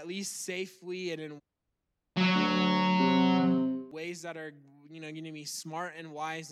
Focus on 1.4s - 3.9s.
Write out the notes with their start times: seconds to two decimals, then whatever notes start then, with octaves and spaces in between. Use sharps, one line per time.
2.17 F#3
2.34 D2
3.00 C3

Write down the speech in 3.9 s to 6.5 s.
ways that are you know going to be smart and wise